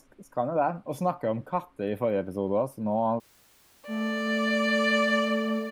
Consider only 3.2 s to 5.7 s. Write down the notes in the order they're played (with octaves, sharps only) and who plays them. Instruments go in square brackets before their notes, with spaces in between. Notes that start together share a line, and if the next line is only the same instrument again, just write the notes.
[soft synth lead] A3 [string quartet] D5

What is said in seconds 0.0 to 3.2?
så kan vi det? Og snakke om katter i forrige episode òg, så nå,